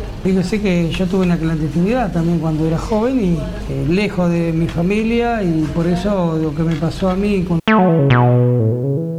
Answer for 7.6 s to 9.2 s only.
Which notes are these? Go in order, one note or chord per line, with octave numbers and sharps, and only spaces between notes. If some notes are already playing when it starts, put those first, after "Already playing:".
A3
F#3
E3
C#3
B2
A2
B2
C#3
E3